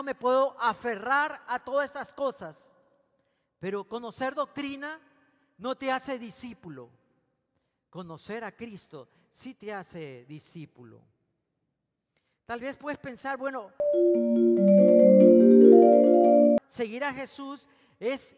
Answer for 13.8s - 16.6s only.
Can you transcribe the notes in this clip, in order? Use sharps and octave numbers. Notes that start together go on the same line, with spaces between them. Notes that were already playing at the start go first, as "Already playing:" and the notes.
Already playing: D5
F4
A#3
F4
G3 D5
D5
A#3 D4 F4 C5
D5
G3 C5
A#3 D4 F4
A#3 G4
G4
D4 F4 A#4
F5
A#3 D5
C5
D4 F4 D5
F5
A#3 D5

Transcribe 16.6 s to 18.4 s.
seguir a Jesús es